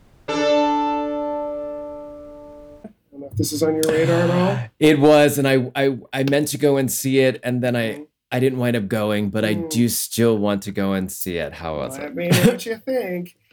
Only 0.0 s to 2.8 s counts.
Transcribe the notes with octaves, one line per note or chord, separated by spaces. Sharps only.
D4 A4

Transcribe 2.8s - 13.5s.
I don't know if this is on your radar at all. It was, and I, I I meant to go and see it, and then I Mhm. I didn't wind up going, but I Mm. do still want to go and see it. How was Let it? me know what you think.